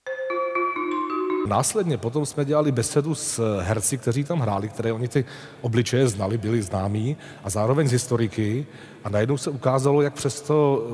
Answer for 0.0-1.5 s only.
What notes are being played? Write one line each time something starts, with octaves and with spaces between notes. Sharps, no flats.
C5
F4
F4
D#4
C6
F#4
D#4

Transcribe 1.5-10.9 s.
následně potom jsme dělali besedu s herci, kteří tam hráli, které oni ty obličeje znali, byli známí a zároveň z historiky a najednou se ukázalo, jak přes, to,